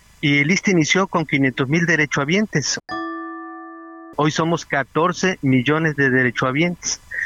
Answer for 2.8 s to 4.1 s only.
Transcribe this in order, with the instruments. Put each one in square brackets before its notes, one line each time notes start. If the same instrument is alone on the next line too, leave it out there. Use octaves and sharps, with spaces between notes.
[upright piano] E4 F#5 [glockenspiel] D6 A6